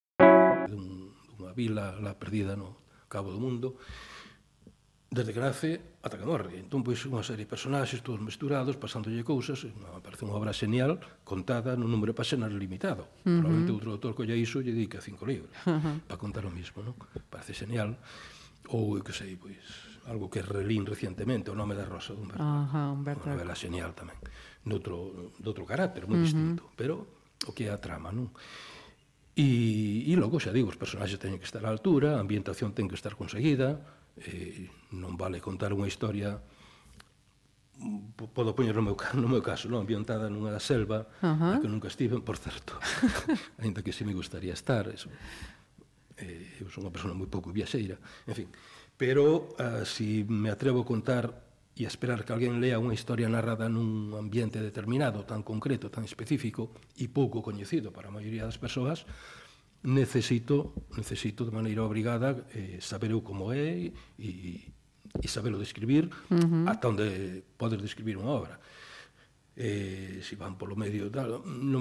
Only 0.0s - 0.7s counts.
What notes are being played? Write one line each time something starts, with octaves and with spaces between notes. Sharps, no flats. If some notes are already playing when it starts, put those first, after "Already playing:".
F#3 C#4 E4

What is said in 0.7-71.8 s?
dun, dunha vila lá perdida no cabo do mundo, desde que nace ata que morre. Entón, pois, unha serie de personaxes todos mesturados, pasándolle cousas, me parece unha obra genial contada nun número de páxinas limitado. Uh -huh. Probablemente outro autor colla iso lle dedica cinco libros uh -huh. para contar o mismo, non? Parece genial. Ou, que sei, pois, algo que relín recientemente, o nome da Rosa de Humberto. Uh -huh, Humberto. Unha novela genial tamén. Noutro, doutro carácter, moi uh -huh. distinto, pero o que é a trama, non? E, e logo, xa digo, os personaxes teñen que estar á altura, a ambientación ten que estar conseguida, eh, non vale contar unha historia podo poñer no meu, no meu caso, non? ambientada nunha selva uh -huh. que nunca estive, por certo ainda que si me gustaría estar eso. Eh, eu son unha persona moi pouco viaxeira en fin, pero uh, si me atrevo a contar e esperar que alguén lea unha historia narrada nun ambiente determinado, tan concreto, tan específico e pouco coñecido para a maioría das persoas, necesito, necesito de maneira obrigada eh, saber eu como é e, e sabelo describir uh -huh. ata onde podes describir unha obra eh, se van polo medio tal, non